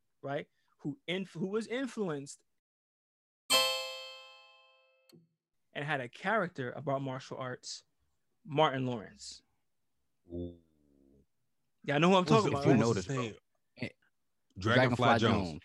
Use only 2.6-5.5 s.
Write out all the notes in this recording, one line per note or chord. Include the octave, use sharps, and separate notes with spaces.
C5 E5 G#5 A5 C6 D6